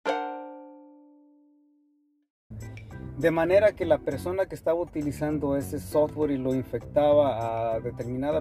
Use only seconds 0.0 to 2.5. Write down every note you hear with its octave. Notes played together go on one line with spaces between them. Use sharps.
D4 A#4 C5 C#5 F#5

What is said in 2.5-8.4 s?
de manera que la persona que estaba utilizando ese software y lo infectaba a determinada